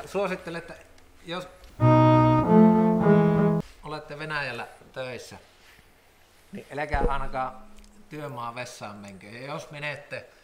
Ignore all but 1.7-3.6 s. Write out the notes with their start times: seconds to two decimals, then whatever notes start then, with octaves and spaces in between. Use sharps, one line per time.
1.80 B2 D#4
2.45 F3 A3
2.98 E3 G#3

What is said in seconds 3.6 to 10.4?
olette Venäjällä töissä, niin älkää ainakaan työmaa vessaan menkö. Ja jos menette,